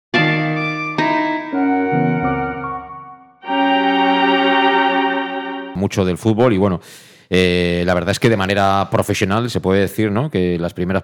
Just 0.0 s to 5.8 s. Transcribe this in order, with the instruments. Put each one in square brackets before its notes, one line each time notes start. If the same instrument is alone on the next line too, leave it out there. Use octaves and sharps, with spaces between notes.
[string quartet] D#3 [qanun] D5 F5 A5
[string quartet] D6
[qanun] D#4 [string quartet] E4
[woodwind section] F#2 A#4 F#5 [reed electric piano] C#4
[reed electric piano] C#3 E3 B3
C#2 C4 D6
C#6
[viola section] F#3 C#4 G4 G5 A#5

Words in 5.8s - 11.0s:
mucho del fútbol y bueno, eh, la verdad es que de manera profesional se puede decir ¿no? que las primeras